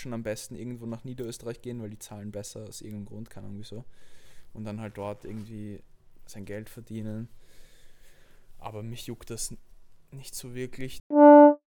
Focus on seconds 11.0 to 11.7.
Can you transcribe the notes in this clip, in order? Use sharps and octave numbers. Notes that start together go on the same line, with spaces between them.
D4